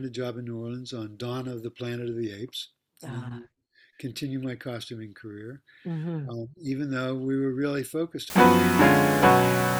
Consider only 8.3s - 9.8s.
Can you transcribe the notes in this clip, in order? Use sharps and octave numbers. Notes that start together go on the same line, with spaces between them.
F#2 F3 B3 F#4 B4
D3 G#3 C#4 F4
B2 F#3 C#4 F#4 B4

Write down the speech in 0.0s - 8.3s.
a job in New Orleans on Dawn of the Planet of the Apes. Ah. and Continue my costuming career, hmm um, even though we were really focused